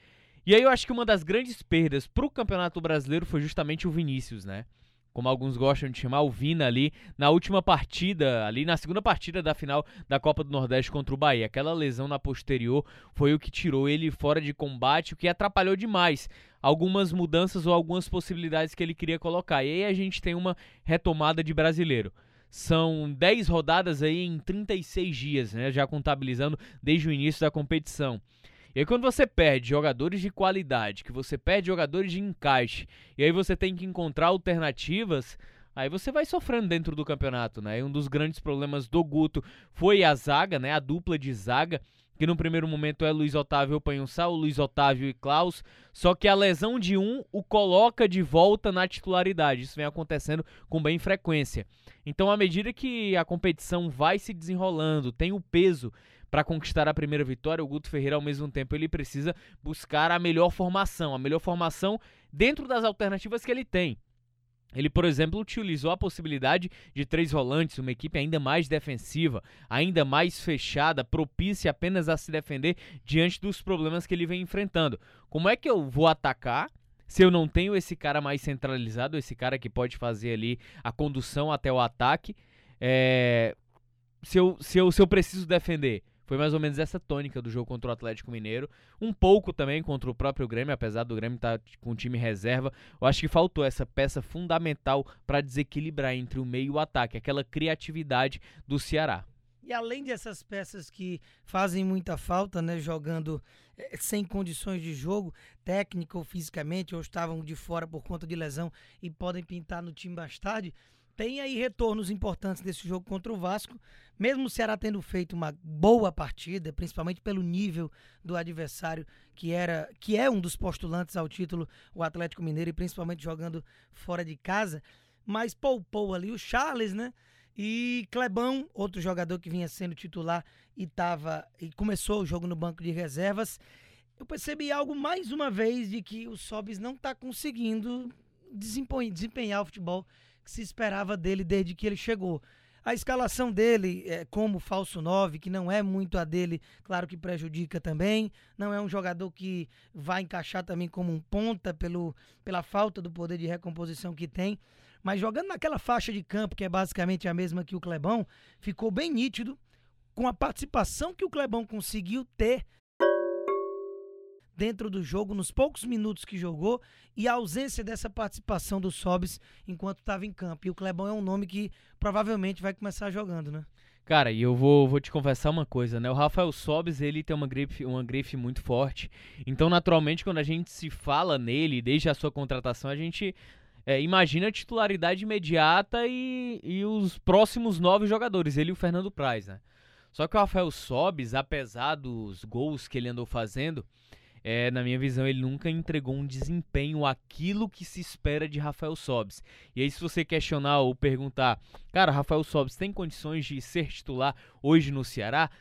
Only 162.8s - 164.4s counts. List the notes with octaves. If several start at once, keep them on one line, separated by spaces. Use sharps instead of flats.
F4 G4 C#5 D5
G4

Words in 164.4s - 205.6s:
dentro do jogo, nos poucos minutos que jogou, e a ausência dessa participação do Sobis enquanto estava em campo. E o Clebão é um nome que provavelmente vai começar jogando, né? Cara, e eu vou, vou te confessar uma coisa, né? O Rafael Sobes, ele tem uma grife, uma grife muito forte. Então, naturalmente, quando a gente se fala nele, desde a sua contratação, a gente é, imagina a titularidade imediata e, e os próximos nove jogadores, ele e o Fernando Praz, né? Só que o Rafael Sobes, apesar dos gols que ele andou fazendo, é, na minha visão, ele nunca entregou um desempenho aquilo que se espera de Rafael Sobis. E aí, se você questionar ou perguntar, cara, Rafael Sobis tem condições de ser titular hoje no Ceará?